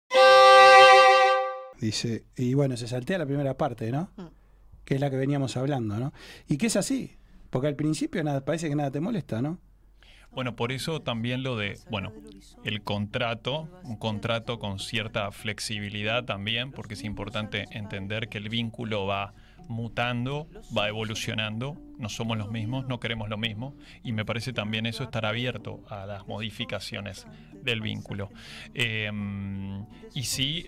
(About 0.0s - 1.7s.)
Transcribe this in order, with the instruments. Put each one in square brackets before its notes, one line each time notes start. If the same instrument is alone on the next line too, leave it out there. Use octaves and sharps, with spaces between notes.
[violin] G4 C5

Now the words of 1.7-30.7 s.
dice. Y bueno, se saltea la primera parte, ¿no? Mm. Que es la que veníamos hablando, ¿no? Y que es así. Porque al principio nada, parece que nada te molesta, ¿no? Bueno, por eso también lo de, bueno, el contrato, un contrato con cierta flexibilidad también, porque es importante entender que el vínculo va mutando, va evolucionando, no somos los mismos, no queremos lo mismo, y me parece también eso estar abierto a las modificaciones del vínculo. Eh, y sí